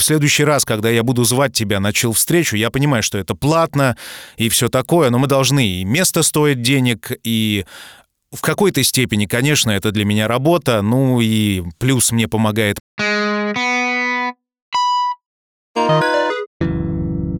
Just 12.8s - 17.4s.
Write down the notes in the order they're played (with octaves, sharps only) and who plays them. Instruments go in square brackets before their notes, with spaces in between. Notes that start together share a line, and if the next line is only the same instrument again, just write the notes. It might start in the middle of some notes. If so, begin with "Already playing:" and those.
[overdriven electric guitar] G#3
B3
B5
[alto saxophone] A#3 [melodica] D#4 F4 [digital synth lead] A#5
[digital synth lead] D#3 [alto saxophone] D#5
[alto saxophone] B4 [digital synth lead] G#6
[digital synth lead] D5
G#4
[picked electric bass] D1 C#2 F#2 E3